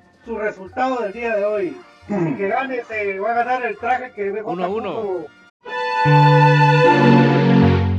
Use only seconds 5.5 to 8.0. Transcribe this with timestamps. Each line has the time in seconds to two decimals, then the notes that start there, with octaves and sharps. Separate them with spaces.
5.66 B4 A5
6.05 D3
6.84 C#3 F#3 A#3 D4 F4
7.62 F#2